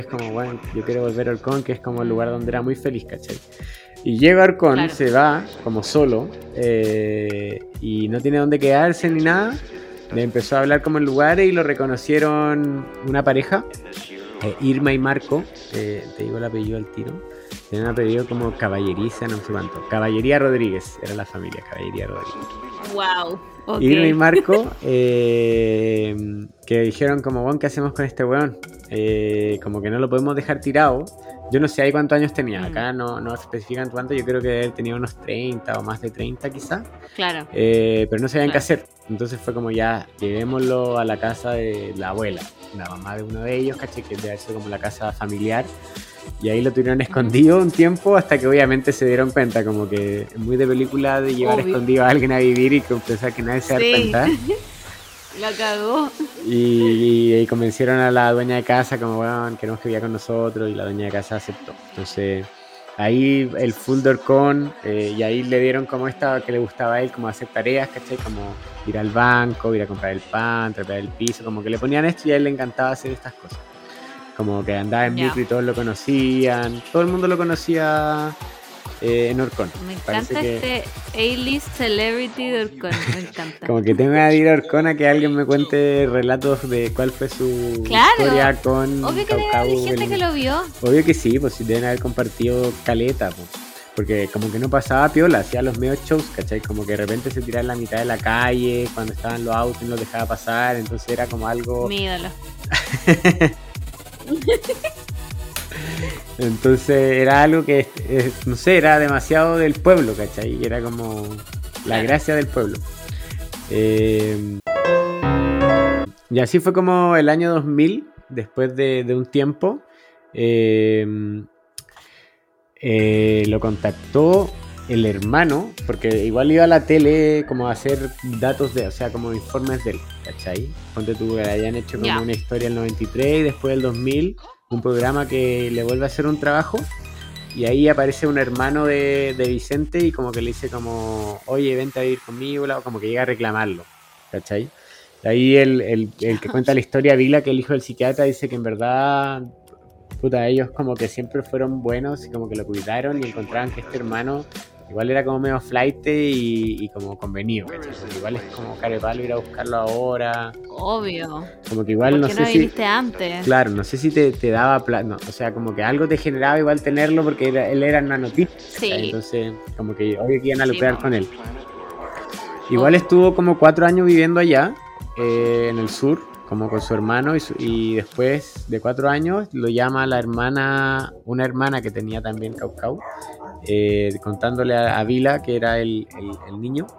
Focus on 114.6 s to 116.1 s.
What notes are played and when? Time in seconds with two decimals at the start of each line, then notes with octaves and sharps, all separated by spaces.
114.67 E5
114.76 C#5
114.84 F3 C5
115.23 C#2
115.60 C#2 C#5
115.69 E5
115.76 C#5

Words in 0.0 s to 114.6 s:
como, bueno, yo quiero volver a Orcón, que es como el lugar donde era muy feliz, ¿cachai? Y llega Orcón, Claro. se va como solo eh, y no tiene dónde quedarse ni nada. Le empezó a hablar como en lugares y lo reconocieron una pareja, eh, Irma y Marco, eh, te digo el apellido al tiro. Tienen un apellido como Caballeriza, no sé cuánto. Caballería Rodríguez, era la familia, Caballería Rodríguez. wow. Ok. Irma y Marco, eh, que dijeron como, bueno, ¿qué hacemos con este weón? Eh, como que no lo podemos dejar tirado. Yo no sé ahí cuántos años tenía, acá no, no especifican cuánto, yo creo que él tenía unos 30 o más de 30 quizá, Claro. eh, pero no sabían qué Claro. hacer. Entonces fue como ya, llevémoslo a la casa de la abuela, la mamá de uno de ellos, caché que debe ser como la casa familiar. Y ahí lo tuvieron escondido un tiempo hasta que obviamente se dieron cuenta, como que es muy de película de llevar Obvio. escondido a alguien a vivir y pensar que nadie se da Sí. cuenta. La cagó. Y, y convencieron a la dueña de casa como, bueno, queremos que viva con nosotros y la dueña de casa aceptó. Entonces ahí el full Dorcon eh, y ahí le dieron como esta que le gustaba a él, como hacer tareas, ¿cachai? Como ir al banco, ir a comprar el pan, trapear el piso, como que le ponían esto y a él le encantaba hacer estas cosas. Como que andaba en micro y todos lo conocían, todo el mundo lo conocía eh, en Orcon. Me encanta este A-list celebrity de Orcon. Me encanta. Como que tengo que ir a Orcon a que alguien me cuente relatos de cuál fue su Claro. historia con Obvio que debe haber gente en- que lo vio. Obvio que sí, pues deben haber compartido caleta, pues. Porque como que no pasaba piola, hacía los medios shows, ¿cachai? Como que de repente se tiraba en la mitad de la calle, cuando estaban los autos y no los dejaba pasar, entonces era como algo... Mi ídolo. Entonces era algo que, eh, no sé, era demasiado del pueblo, ¿cachai? Era como la gracia del pueblo. Eh,